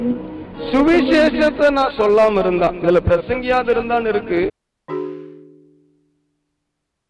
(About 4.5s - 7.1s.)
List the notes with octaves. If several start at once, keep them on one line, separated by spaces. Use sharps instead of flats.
D#3 D4 F#4 G#4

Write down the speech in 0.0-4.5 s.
சுவிசேஷத்தை நான் சொல்லாம இருந்தா இதுல பிரசங்கியாது இருந்தான்னு இருக்கு.